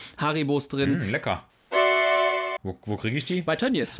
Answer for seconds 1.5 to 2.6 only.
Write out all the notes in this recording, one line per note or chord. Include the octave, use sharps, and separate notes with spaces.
F#4 D5 E5 C6 C#7